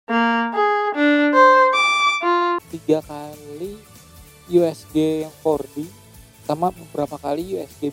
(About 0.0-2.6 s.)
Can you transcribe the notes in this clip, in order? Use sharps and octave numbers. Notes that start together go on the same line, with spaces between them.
A#3
G#4
D4
C5
D6
F4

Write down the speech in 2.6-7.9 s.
tiga kali USG yang 4D sama beberapa kali USG